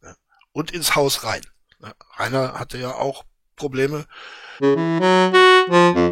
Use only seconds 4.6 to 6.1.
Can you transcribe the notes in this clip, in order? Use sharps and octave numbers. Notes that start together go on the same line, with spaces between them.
C#3
E3
F#3
F#4
F3
F2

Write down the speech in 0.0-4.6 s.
Ne? Und ins Haus rein. Ne? Rainer hatte ja auch Probleme,